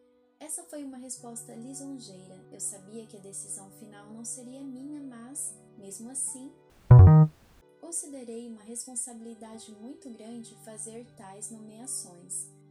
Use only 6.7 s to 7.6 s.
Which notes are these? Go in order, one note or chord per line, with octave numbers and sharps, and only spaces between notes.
B2
F#2
D#3